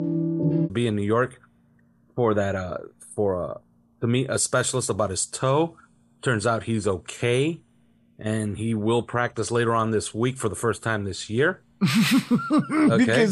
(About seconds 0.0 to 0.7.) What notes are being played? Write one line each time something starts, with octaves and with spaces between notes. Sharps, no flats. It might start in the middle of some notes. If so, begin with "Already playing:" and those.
Already playing: E3 D4
E3 D4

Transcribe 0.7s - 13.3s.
be in New York for that, uh, for, uh, to meet a specialist about his toe. Turns out he's okay and he will practice later on this week for the first time this year. Okay. because